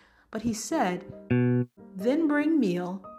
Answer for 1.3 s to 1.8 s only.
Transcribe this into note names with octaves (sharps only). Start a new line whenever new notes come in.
B2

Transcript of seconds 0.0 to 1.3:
But he said